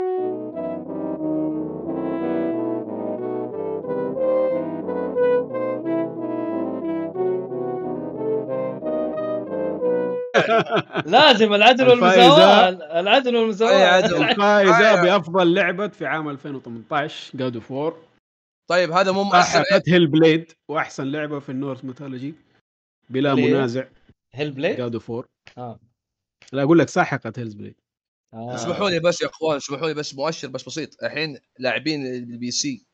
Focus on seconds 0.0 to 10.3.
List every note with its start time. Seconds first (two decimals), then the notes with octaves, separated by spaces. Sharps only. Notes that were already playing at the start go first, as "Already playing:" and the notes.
Already playing: F#4
0.18 B2 A3 D#4
0.52 F#2 E3 B3 D#4 E4
0.85 F#2 E3 G3 C4 D#4
1.18 D#2 D#3 F#3 D#4
1.51 E2 D#3 F#3 A3
1.84 F#2 D#3 A3 C4 E4
2.17 F#2 D#3 G3 B3
2.51 B2 A3 D#4
2.84 A2 G3 B3 D#4
3.17 B2 A3 D#4 F#4
3.50 G2 E3 G3 A4
3.83 E2 C3 D#3 G3 C4 B4
4.16 D#2 D#3 G3 C5
4.49 G2 E3 B3 D#4
4.82 F#2 F#3 A3 C4 D#4 B4
5.15 F#2 D#3 A3 C4 B4
5.48 B2 A3 D#4 C5
5.82 C3 E3 A3 E4
6.15 B2 A3 D#4 E4
6.48 A2 G3 C4 D#4
6.81 G2 E3 G3 E4
7.14 C3 F#3 A3 F#4
7.47 C3 E3 B3 F#4
7.80 E2 C3 E3 B3 D#4
8.13 C3 D#3 A3 D#4 A4
8.46 C3 D#3 G3 C5
8.80 D#2 D#3 F#3 B3 D#4 D#5
9.13 B2 G3 D#4 D#5
9.47 G2 E3 A3 D#4 C5
9.79 C3 F#3 B3 D#4 B4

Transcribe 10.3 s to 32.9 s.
لازم العدل. والمساواة العدل والمساواة عدل. الفائزة آه. بأفضل لعبة في عام 2018 God of War طيب هذا مو مؤثر Hellblade وأحسن لعبة في ال Norse mythology بلا؟ منازع Hellblade God of War آه لا أقول لك سحقت Hellblade آه. اسمحوا لي بس يا أخوان اسمحوا لي بس مؤشر بس بسيط الحين لاعبين ال PC